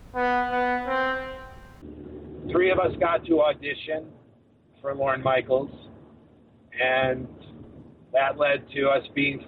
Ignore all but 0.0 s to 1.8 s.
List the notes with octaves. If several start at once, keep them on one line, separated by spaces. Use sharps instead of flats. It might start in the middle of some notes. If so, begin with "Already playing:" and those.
B3
B3
C4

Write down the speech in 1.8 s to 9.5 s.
three of us got to audition for Lorne Michaels. And that led to us being